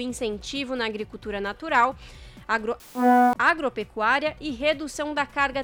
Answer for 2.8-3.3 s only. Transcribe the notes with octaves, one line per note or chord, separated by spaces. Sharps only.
B3